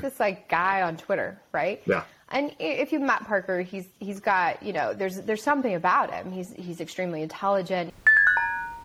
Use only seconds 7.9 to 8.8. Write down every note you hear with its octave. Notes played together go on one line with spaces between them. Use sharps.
A6
G#6
F#6
A#5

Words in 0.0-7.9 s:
this like guy on twitter right? Yeah and if you've met Parker, he's he's got you know there's there's something about him. He's he's extremely intelligent.